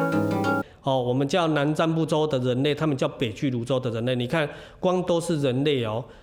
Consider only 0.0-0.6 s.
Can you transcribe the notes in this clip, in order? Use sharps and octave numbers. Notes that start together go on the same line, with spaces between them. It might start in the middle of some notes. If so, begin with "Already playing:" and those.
Already playing: E3 C#4
G#2
G3
C#4